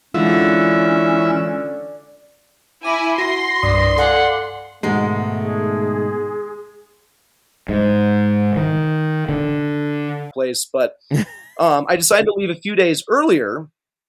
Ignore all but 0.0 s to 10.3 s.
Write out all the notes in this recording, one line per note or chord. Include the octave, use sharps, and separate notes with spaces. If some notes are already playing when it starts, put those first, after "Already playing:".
D3 E3 G#3 C#4 F4 E5
E4 G#5 D6 A#6
F#4 C6 A#6
C2 G2 D5 D#6
A4 D5 F5 F#5 G#5
G#2 B2 D#3 G#3 A3 F#5
G#4
G#2
D#3
D3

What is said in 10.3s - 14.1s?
place. But um, I decided to leave a few days earlier.